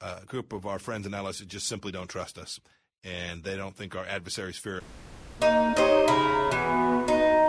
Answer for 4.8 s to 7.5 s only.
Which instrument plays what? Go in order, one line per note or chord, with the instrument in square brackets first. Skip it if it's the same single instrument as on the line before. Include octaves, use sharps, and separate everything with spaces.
[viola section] A#3 [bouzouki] D#4
[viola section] D#4 G4 C#5 [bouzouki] C5 D#5
[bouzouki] C#3 E4 [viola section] A#5
[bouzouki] E3 [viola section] B3 F#4
[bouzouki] D#4